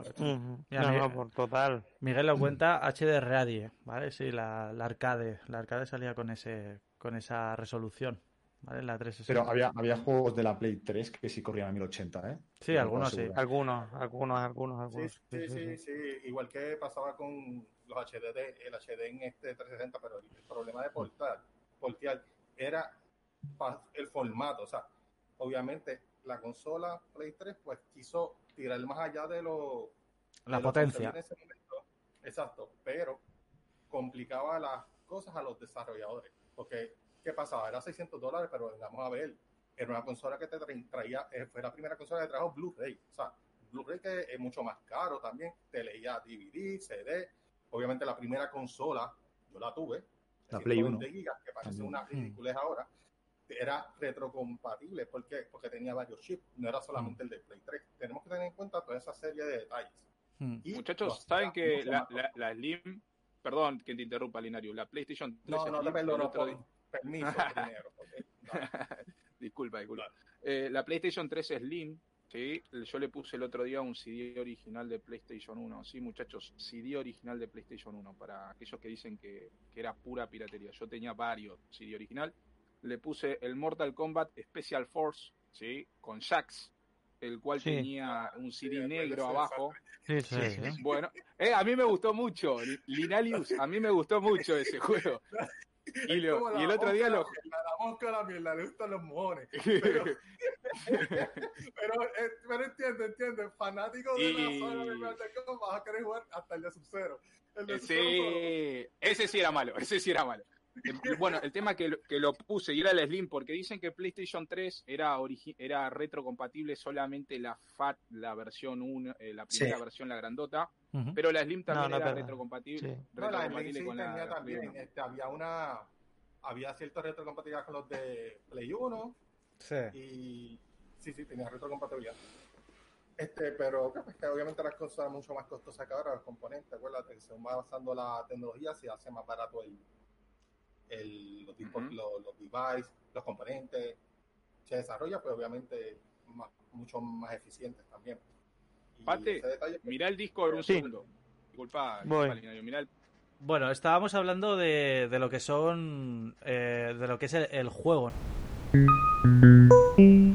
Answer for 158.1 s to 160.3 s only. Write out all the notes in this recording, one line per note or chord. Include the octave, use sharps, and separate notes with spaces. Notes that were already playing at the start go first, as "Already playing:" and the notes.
C#3
D#6
B2
B2
B4
G3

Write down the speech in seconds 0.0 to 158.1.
por total. Miguel lo cuenta HD Radie, ¿vale? Sí, la, arcade. La arcade salía con ese con esa resolución, ¿vale? La 360. Pero había, había juegos de la Play 3 que sí corrían a 1080, ¿eh? Sí, algunos sí. Algunos, algunos, algunos, algunos. Sí, sí, sí, Igual que pasaba con los HDD, el HD en este 360, pero el, problema de portar, portear era el formato, o sea, obviamente la consola Play 3 pues quiso tirar más allá de lo la potencia. exacto pero complicaba las cosas a los desarrolladores porque qué pasaba era 600 dólares pero vamos a ver era una consola que te traía eh, fue la primera consola que trajo Blu-ray o sea Blu-ray que es mucho más caro también te leía DVD CD obviamente la primera consola yo la tuve la Play 1 gigas, que parece una ridiculez ahora era retrocompatible porque porque tenía varios chips, no era solamente mm. el de Play 3. Tenemos que tener en cuenta toda esa serie de detalles. Hmm. Muchachos, ¿saben que la, la, Slim, perdón que te interrumpa, Linario, la PlayStation 3 No, no te perdono, permiso, dinero. disculpa, disculpa. Eh, la PlayStation 3 Slim Sí, yo le puse el otro día un CD original de PlayStation 1. Sí, muchachos, CD original de PlayStation 1 para aquellos que dicen que, era pura piratería. Yo tenía varios CD original. Le puse el Mortal Kombat Special Force, ¿sí? Con Jax, el cual tenía un CD negro abajo. Sí, sí, Bueno, eh, a mí me gustó mucho, Linalius, a mí me gustó mucho ese juego. Y, y, el otro día lo. La, mosca la mierda, le gustan los mojones. Pero, pero, eh, pero, entiende, entiende. Fanático de la zona de vas a querer jugar hasta el de Sub-Zero. Sí, ese sí era malo, ese sí era malo. Bueno, el tema que, que, lo puse y era el Slim, porque dicen que PlayStation 3 era, era retrocompatible solamente la FAT, la versión 1, eh, la primera versión, la grandota, pero la Slim también era retrocompatible. No, la con tenía también, este, había una, había cierta retrocompatibilidad con los de Play 1, sí. y sí, sí, tenía retrocompatibilidad. Este, pero pues, que obviamente las cosas son mucho más costosas que ahora, los componentes, acuérdate, se va avanzando la tecnología, se hace más barato el el, los, los, devices, los componentes, se desarrolla, pues obviamente mucho más eficientes también. Pate, pues, mira el disco un segundo. Disculpa, mira Bueno, estábamos hablando de, de, lo que son, eh, de lo que es el, juego,